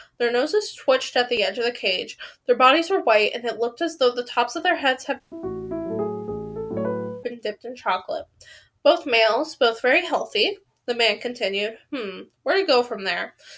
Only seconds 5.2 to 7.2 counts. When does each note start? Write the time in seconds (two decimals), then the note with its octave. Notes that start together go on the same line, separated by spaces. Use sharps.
5.32 E4
5.43 A1 F#4
5.71 E4
5.86 A2 F#3 A4
5.99 G#4
6.28 A1 G#4
6.56 A4
6.70 A2 F#3
6.77 C#5
6.85 B4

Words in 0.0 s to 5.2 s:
Their noses twitched at the edge of the cage. Their bodies were white, and it looked as though the tops of their heads had